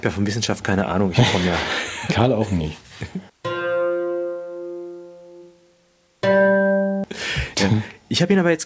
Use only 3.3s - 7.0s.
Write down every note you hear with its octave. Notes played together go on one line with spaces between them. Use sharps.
F3
G3